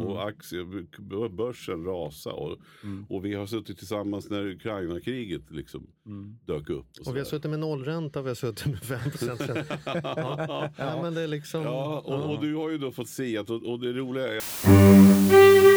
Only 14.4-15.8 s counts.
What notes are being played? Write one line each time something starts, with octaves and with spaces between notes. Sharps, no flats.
G2
G4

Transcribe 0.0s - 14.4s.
Och aktier, börsen rasa. Och, Mm. och vi har suttit tillsammans när Ukraina-kriget liksom dök upp. Och, Och vi har suttit med nollränta och vi har suttit med 5 procent. ja. ja, men det är liksom... Ja, och, och du har ju då fått se att, och, och det roliga är